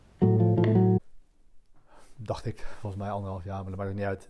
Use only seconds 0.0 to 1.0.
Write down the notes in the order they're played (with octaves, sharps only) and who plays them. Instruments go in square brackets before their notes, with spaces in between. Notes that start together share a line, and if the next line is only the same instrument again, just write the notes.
[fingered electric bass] A2 F#3
F3
A2 F3
A3
F#3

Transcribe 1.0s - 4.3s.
Dacht ik, volgens mij anderhalf jaar, maar dat maakt het niet uit.